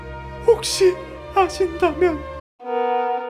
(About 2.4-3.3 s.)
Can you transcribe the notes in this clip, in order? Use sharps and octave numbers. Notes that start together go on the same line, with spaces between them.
B3 A#4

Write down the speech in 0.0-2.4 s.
혹시 아신다면